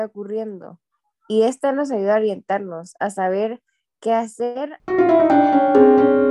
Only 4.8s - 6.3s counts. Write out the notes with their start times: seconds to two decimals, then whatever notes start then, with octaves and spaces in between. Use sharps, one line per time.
4.88 F#4
4.98 F4
5.09 E4
5.19 D#4
5.30 D4 G5
5.52 C#4
5.75 C4 G#4
5.98 C#4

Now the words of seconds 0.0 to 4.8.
ocurriendo. Y esta nos ayuda a orientarnos, a saber qué hacer